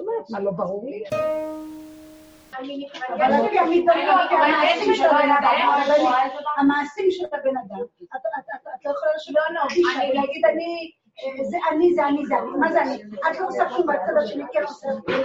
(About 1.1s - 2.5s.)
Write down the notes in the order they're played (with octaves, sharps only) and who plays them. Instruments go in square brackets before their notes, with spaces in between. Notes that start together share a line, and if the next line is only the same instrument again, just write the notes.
[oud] D#4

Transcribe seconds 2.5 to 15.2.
אני מתרגשת. המעשים של הבן אדם. המעשים של הבן אדם. את- לא יכולה לשבת לא, לא, קדישה אני- זה אני, זה אני, זה אני. מה זה אני? את לא עושה כלום בצד השני, כן עושה